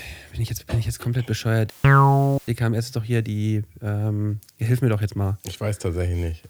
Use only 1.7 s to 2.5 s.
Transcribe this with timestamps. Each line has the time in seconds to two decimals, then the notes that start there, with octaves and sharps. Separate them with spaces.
1.84 C#3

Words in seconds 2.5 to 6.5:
DKMS ist doch hier die ähm, hilf mir doch jetzt mal. Ich weiß tatsächlich nicht.